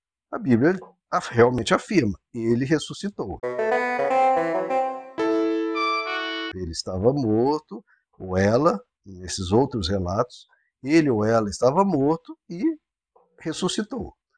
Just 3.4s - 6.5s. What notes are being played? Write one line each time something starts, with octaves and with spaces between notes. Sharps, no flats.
B2
A3
B3
C#3
C4
E3
F#3
C4
E4 A4
D6
F#4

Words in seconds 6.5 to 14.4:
Ele estava morto, ou ela, nesses outros relatos, ele ou ela estava morto e ressuscitou.